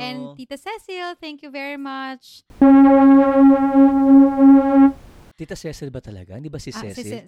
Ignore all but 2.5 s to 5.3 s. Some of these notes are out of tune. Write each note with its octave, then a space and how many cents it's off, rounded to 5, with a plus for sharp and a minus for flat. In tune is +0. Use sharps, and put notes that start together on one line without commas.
C#4 -25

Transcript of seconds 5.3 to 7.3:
Tita Cecil ba talaga? Hindi ba si Ah, si, Cecil?